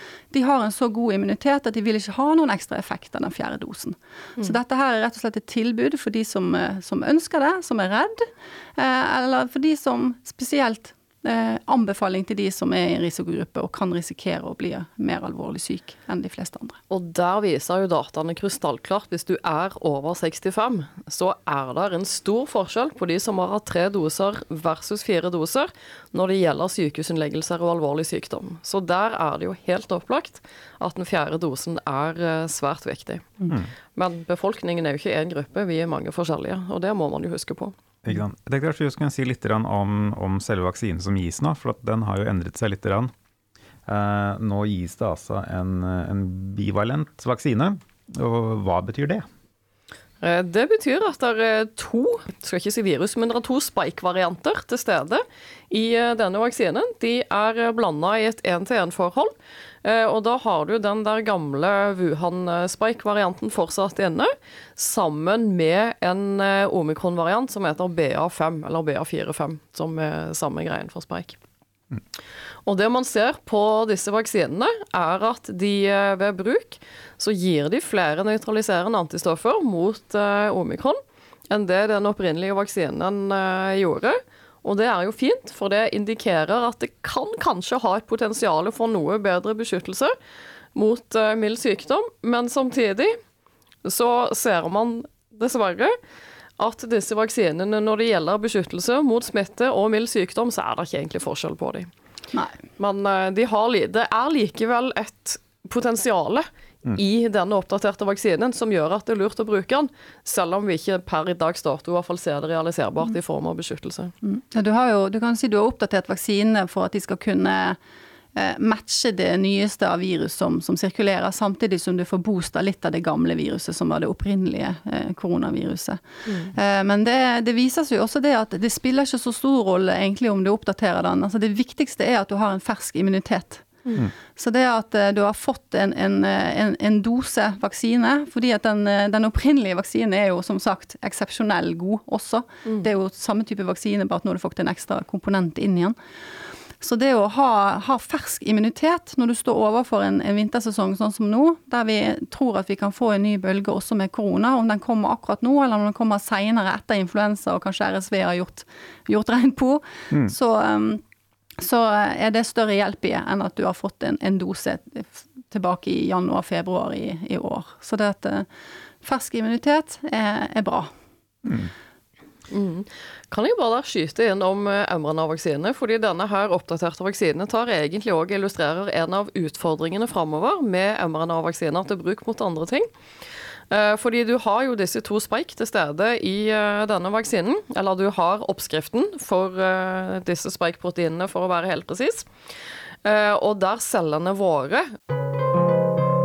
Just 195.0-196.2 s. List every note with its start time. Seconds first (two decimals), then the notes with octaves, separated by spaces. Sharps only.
195.09 C#3 B4
195.33 B4
195.39 C5
195.54 F3 G#3
195.68 B4
195.97 C#3 C5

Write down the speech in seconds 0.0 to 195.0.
de har en så god immunitet at de vil ikke ha noen ekstra effekt av den fjerde dosen. Mm. Så dette her er rett og slett et tilbud for de som, eh, som ønsker det, som er redd, eh, eller for de som spesielt anbefaling til de som er i en risikogruppe og kan risikere å bli mer alvorlig syk enn de fleste andre. Og der viser jo dataene krystallklart, hvis du er over 65, så er det en stor forskjell på de som har hatt tre doser versus fire doser når det gjelder sykehusinnleggelser og alvorlig sykdom. Så der er det jo helt opplagt at den fjerde dosen er eh, svært viktig. Mm. Men befolkningen er jo ikke én gruppe, vi er mange forskjellige, og det må man jo huske på. Ikke sant? Jeg tenkte kanskje vi si litt om, om, selve vaksinen som gis nå, for den har jo endret seg litt. Eh, nå gis det altså en, en bivalent vaksine, og hva betyr det? Eh, Det betyr at det er to skal ikke si virus, men det er to spike-varianter til stede i eh, denne vaksinen. De er blanda i et én-til-én-forhold. Og da har du den der gamle Wuhan-spike-varianten fortsatt inne, sammen med en eh, omikron-variant som heter BA5, eller BA45, som er samme greien for spike. Og det man ser på disse vaksinene, er at de eh, ved bruk så gir de flere nøytraliserende antistoffer mot uh, omikron enn det den opprinnelige vaksinen uh, gjorde. Og det er jo fint, for det indikerer at det kan kanskje ha et potensial for noe bedre beskyttelse mot uh, mild sykdom, men samtidig så ser man dessverre at disse vaksinene, når det gjelder beskyttelse mot smitte og mild sykdom, så er det ikke egentlig forskjell på dem. Nei. Men eh, de har, det er likevel et potensial i denne oppdaterte vaksinen som gjør at det er lurt å bruke den, selv om vi ikke per i dags dato i hvert fall ser det realiserbart i form av beskyttelse. Mm. Ja, du, har jo, du kan si du har oppdatert vaksinene for at de skal kunne matche det nyeste av virus som, som sirkulerer, samtidig som du får boosta litt av det gamle viruset, som var det opprinnelige eh, koronaviruset. Eh, men det, det viser seg jo også det at det spiller ikke så stor rolle egentlig om du oppdaterer den. Altså det viktigste er at du har en fersk immunitet. Så det at eh, du har fått en, en, eh, en, en dose vaksine, fordi at den, eh, den opprinnelige vaksinen er jo som sagt eksepsjonell god også. Det er jo samme type vaksine, bare at nå har du fått en ekstra komponent inn igjen. Så det å ha, ha fersk immunitet når du står overfor en, en vintersesong sånn som nå, der vi tror at vi kan få en ny bølge også med korona, om den kommer akkurat nå eller om den kommer seinere etter influensa og kanskje RSV har gjort, gjort regn på, så, um, så er det større hjelp i enn at du har fått en, en dose tilbake i januar-februar i, i år. Så det at eh, fersk immunitet er, er bra. Kan jeg bare skyte inn om eh, mRNA-vaksine, fordi denne her oppdaterte vaksinen tar egentlig også illustrerer en av utfordringene framover med mRNA-vaksiner til bruk mot andre ting. Eh, Fordi du har jo disse to spike til stede i eh, denne vaksinen, eller du har oppskriften for eh, disse spike-proteinene, for å være helt presis, Eh, og der cellene våre